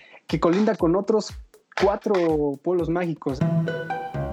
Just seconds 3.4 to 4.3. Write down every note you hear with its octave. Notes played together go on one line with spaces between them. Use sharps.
E3
B4
G5
C#2